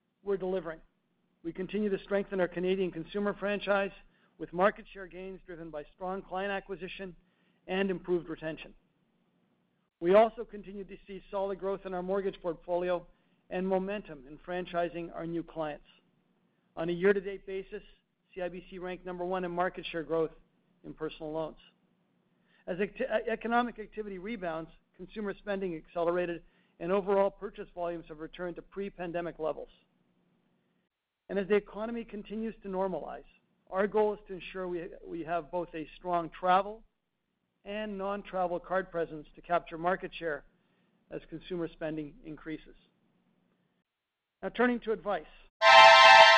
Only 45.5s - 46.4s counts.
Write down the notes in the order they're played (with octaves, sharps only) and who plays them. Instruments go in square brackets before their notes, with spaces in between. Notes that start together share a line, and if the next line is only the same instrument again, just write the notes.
[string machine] E5 G5 A5 A#5 C6